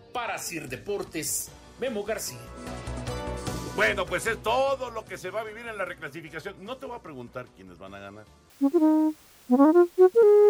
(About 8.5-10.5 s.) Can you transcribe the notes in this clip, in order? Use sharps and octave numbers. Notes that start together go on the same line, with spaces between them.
C#4
F4
D#4
B3
C#4
D#4
F4
F#4
A#4
G#4